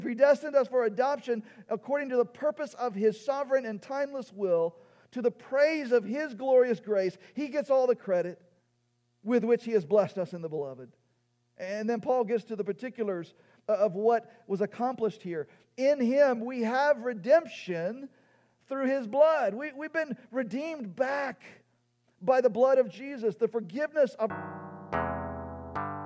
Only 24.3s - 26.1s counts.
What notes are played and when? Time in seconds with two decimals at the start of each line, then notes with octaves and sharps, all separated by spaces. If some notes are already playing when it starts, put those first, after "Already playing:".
Already playing: G2 D#3 F#3 E5
24.93 E2 C3 E3 G#3
25.75 G2 D3 G3